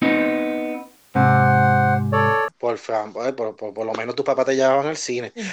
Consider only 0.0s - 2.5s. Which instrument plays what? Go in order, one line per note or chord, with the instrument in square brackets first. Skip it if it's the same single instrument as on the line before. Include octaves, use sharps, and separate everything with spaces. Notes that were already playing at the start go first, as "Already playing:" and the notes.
[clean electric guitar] B3 C4 D#4
[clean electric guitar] G#2 C3 [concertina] C5 F#5
[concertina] A4 C#5 D5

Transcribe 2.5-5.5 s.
Por favor, por, por, por lo menos tus papás te llevaban al cine.